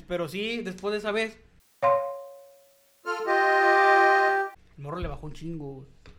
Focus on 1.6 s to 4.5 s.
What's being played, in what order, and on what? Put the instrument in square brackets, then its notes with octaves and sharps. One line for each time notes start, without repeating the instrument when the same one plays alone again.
[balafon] C#5 F5 C6
[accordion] F4 A4 F6
[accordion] F4 D#5 [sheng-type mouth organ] G4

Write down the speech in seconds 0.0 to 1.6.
Pero sí, después de esa vez,